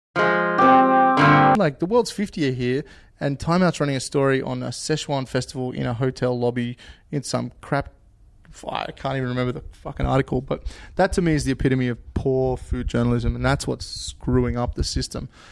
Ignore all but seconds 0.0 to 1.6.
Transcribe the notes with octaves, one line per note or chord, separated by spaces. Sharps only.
F3 G#3
C4 G4
G2 A#2 D3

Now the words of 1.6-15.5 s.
Like the world's 50 are here, and Timeout's running a story on a Szechuan festival in a hotel lobby in some crap. I can't even remember the fucking article, but that to me is the epitome of poor food journalism, and that's what's screwing up the system.